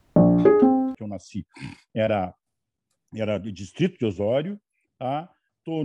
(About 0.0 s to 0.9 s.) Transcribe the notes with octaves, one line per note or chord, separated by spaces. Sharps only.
A#1
G#4
C4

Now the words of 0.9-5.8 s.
que eu nasci era era de distrito de Osório. Estou tá?